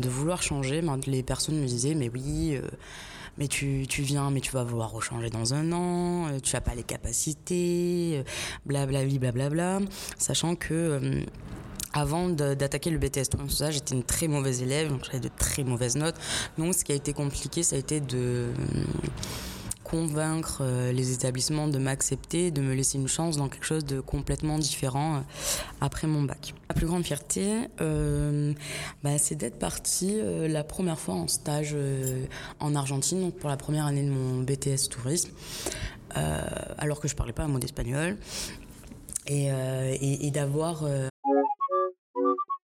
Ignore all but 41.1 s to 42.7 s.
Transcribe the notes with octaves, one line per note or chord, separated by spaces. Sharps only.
C#4 G#4 C#5 G#5
F#5
A5
G#5
C#6
F#4 C#5 D6
C#4 F#4 B4 B5
D6
D6
C#6